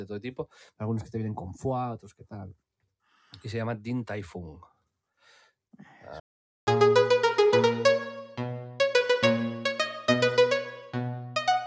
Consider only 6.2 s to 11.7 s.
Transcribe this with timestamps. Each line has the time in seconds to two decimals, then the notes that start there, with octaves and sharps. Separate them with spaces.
6.67 A#2 G#4
6.81 G#4
6.96 B4
7.10 B4
7.23 A#4
7.38 G#4
7.53 A#2 B4
7.64 A#4
7.85 C#5
8.38 B2
8.80 C#5
8.95 B4
9.09 B4
9.23 A#2 C#5
9.65 C#5
9.80 D#5
10.08 B2 D#5
10.22 B4
10.38 B4
10.51 C#5
10.94 B2
11.36 D#5
11.48 F#5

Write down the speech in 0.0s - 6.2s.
de todo tipo. Algunos que te vienen con foie, otros que tal. Y se llama Din Tai Fung. Es